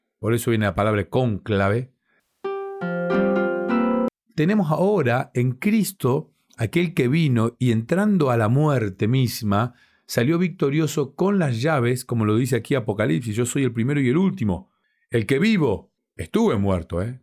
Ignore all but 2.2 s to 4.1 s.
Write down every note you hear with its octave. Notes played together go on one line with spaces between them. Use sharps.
G4
F3
G3 C4 F4 G4
F4
A#3 C4 B4 E6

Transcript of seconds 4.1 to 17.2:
tenemos ahora en Cristo aquel que vino y entrando a la muerte misma, salió victorioso con las llaves, como lo dice aquí Apocalipsis, yo soy el primero y el último, el que vivo. Estuve muerto, ¿eh?